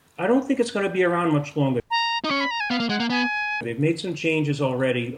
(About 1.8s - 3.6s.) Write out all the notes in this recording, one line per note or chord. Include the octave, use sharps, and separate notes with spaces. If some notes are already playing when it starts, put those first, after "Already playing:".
A#5
D#4 D#6
C#4 C#6
B5
A#5
G#5
B3 F5
A#3
G#3 F#5
A#3
B3 G#5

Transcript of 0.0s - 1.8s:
I don't think it's going to be around much longer.